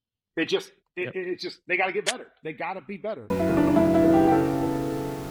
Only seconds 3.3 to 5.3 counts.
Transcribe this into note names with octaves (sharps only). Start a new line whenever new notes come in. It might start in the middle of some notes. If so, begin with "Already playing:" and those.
Already playing: F#2 B4
E4
C#3 E3 B3
D4
D4
F#2 E4
E4
C#3 E3 B3
G4
G4
C#3 A4
E3 B3